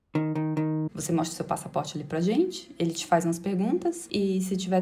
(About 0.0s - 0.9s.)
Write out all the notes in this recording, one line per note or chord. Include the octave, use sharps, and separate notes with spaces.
D#3
D#3
D#3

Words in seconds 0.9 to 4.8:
Você mostra seu passaporte ali pra gente, ele te faz umas perguntas e se tiver